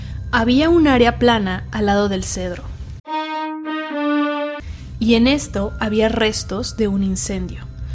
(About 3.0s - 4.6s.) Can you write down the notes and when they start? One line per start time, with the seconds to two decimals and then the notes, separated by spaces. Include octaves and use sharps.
3.08 D#4
3.65 D#4
3.94 D4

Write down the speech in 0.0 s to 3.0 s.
Había un área plana al lado del cedro,